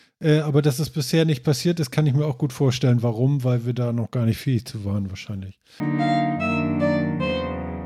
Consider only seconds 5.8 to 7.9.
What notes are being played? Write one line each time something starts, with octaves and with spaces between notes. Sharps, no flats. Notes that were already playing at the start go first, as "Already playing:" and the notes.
Already playing: D3 F#3 A#3 D#4
F5
F#2 D#3 F#3 A#3 D4 E5
D5
E2 C#3 F#3 C5